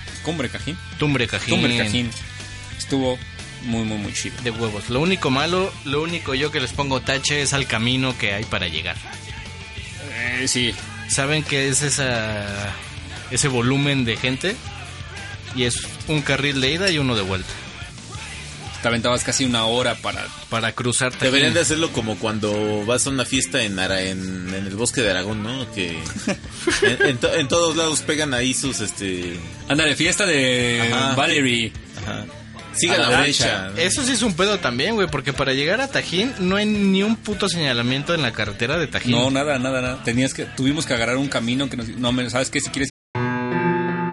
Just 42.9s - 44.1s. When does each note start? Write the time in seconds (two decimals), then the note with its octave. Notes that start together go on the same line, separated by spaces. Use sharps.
43.15 B2
43.51 F3
43.88 F3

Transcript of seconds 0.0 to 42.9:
Cumbre Cajín. Tumbre Cajín. Cumbre Cajín. Estuvo muy, muy, muy chido. De huevos. Lo único malo, lo único yo que les pongo tache es al camino que hay para llegar. Eh, sí, ¿Saben qué es esa ese volumen de gente? Y es un carril de ida y uno de vuelta. te aventabas casi una hora para. Para cruzar. Deberían de hacerlo como cuando vas a una fiesta en, Ara- en, en el bosque de Aragón, ¿no? Que en, en to- en todos lados pegan ahí sus, este... Ándale, fiesta de Ajá. Valerie. Ajá. Siga A la, derecha. Eso sí es un pedo también, güey, porque para llegar a Tajín no hay ni un puto señalamiento en la carretera de Tajín. No, nada, nada, nada. Tenías que, tuvimos que agarrar un camino que nos, no, me- sabes que si quieres